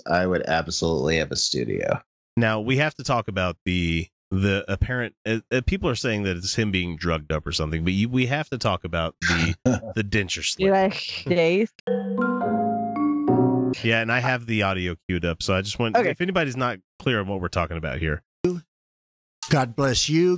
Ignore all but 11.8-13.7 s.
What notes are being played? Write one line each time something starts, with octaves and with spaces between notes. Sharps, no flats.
G3 A#4 B4
B3 C6 F6
A1 G#4 F5
D4
B1 C3 F#5